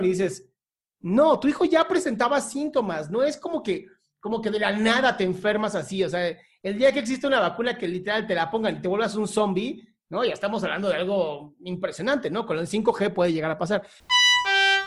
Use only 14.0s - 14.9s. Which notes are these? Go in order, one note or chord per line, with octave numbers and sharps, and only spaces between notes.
B5
G4